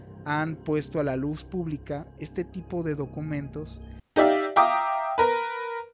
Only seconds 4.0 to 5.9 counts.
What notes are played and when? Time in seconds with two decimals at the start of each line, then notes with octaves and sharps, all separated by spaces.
4.16 D#4 G4 D5 E5 F5
4.56 E5 F5 G5 A#5 D6 D#6
5.18 A#4 B4